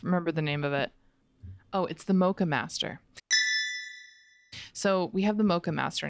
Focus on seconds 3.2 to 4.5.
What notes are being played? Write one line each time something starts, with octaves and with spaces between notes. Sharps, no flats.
A6 B6